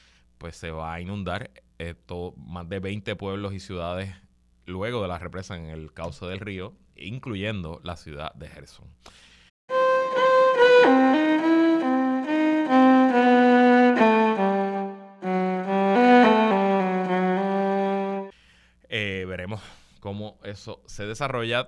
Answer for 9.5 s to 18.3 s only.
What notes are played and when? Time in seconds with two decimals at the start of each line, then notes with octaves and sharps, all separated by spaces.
9.71 C5
10.15 C5
10.57 B4
10.85 C4
11.13 D#4
11.41 E4
11.84 C4
12.27 D#4
12.69 C4
13.12 B3
13.97 A3
14.39 G3
15.24 F#3
15.67 G3
15.95 B3
16.23 A3
16.51 G3
16.80 F#3
17.08 F#3
17.37 G3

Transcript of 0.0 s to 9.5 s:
pues se va a inundar más de 20 pueblos y ciudades luego de la represa en el cauce del río, incluyendo la ciudad de Gerson.